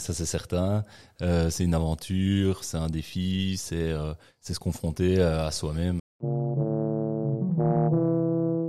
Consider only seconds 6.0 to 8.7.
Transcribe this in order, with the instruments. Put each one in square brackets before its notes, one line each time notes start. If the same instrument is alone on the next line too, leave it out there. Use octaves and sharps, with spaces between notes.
[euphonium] A#2 [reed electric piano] C#3
[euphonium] A2 [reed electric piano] D3
[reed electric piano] C#3
C3
F#3
E3
[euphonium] A#2 [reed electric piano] D#3
[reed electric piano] E3
D#3
[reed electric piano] C3 [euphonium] E3